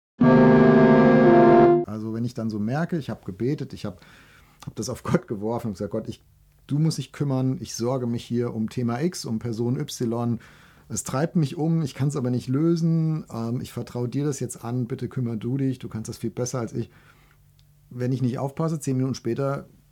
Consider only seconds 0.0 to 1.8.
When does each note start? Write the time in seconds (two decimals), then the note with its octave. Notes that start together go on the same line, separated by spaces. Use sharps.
0.21 D2 C3 D#3 A#3 B3
1.24 F4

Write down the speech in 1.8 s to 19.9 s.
Also wenn ich dann so merke, ich habe gebetet, ich habe hab das auf Gott geworfen und gesagt, Gott, ich, du musst dich kümmern, ich sorge mich hier um Thema X, um Person Y, es treibt mich um, ich kann es aber nicht lösen, ähm, ich vertraue dir das jetzt an, bitte kümmere du dich, du kannst das viel besser als ich wenn ich nicht aufpasse, zehn Minuten später